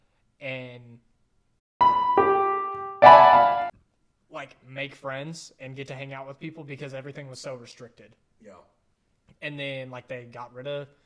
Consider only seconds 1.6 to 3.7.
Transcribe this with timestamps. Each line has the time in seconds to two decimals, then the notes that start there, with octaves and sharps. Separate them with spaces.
1.81 B5
2.17 G4
3.02 D5 E5 F#5 G#5 A5 B5
3.33 F5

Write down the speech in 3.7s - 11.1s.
like make friends and get to hang out with people because everything was so restricted. Yeah. And then like they got rid of